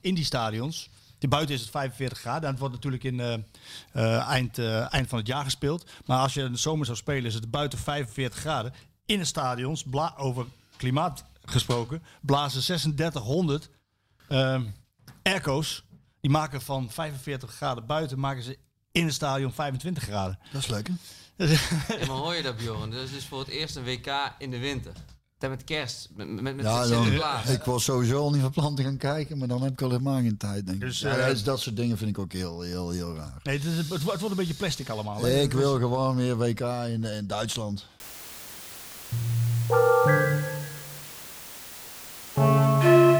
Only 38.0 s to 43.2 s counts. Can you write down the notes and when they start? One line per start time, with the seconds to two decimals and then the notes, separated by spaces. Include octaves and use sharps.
39.12 A#2
39.70 A#4 B4 G5 A5 D6 F6
40.06 D3 C5 G6 G#6 B6
42.37 C#3 A3
42.82 F4 E5